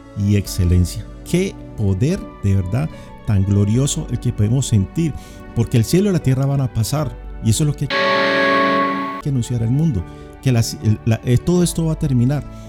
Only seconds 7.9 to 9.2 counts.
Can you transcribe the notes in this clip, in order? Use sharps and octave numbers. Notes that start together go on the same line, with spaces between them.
G3 A3 C#4 C#5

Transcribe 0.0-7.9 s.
y excelencia. Qué poder de verdad tan glorioso el que podemos sentir, porque el cielo y la tierra van a pasar, y eso es lo que hay